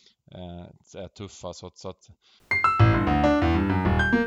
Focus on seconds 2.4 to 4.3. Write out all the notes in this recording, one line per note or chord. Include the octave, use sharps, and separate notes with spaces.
C7
E6
A1
G1
D2
D4
E2
G2
F#2
D#1
G6
A#3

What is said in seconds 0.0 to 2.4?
eh, är tuffa. Så att, så att